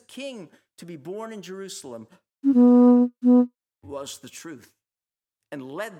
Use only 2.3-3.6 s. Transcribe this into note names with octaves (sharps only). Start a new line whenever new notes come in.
C#4
B3
B3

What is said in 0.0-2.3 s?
king to be born in Jerusalem